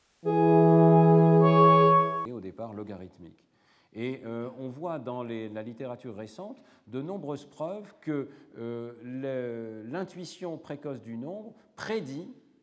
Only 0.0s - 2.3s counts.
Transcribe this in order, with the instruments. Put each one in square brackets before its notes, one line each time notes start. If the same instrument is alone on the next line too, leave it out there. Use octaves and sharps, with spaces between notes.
[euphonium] E3 [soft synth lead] G#4
[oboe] C#5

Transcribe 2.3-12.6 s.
est au départ logarithmique. Et euh, on voit dans la littérature récente de nombreuses preuves que l'intuition précoce du nombre prédit